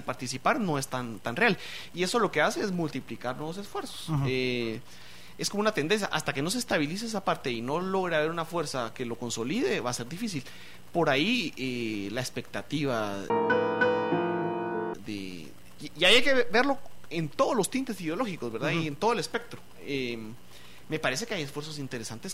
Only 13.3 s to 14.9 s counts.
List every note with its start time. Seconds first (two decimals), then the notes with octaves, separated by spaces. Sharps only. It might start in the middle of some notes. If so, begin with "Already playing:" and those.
Already playing: A#1 A2 A#4
13.50 A2 B4
13.81 A2 B4
14.12 F3
14.42 F3
14.73 A3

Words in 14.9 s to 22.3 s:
de... Y, hay que verlo en todos los tintes ideológicos, ¿verdad? Y en todo el espectro. Eh, me parece que hay esfuerzos interesantes